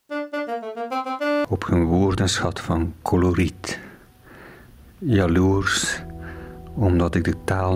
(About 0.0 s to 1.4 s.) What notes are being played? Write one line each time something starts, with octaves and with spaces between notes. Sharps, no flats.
D4
D4
A#3
A3
A#3
C4
C4
D4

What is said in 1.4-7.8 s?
op hun woordenschat van coloriet. Jaloers omdat ik de taal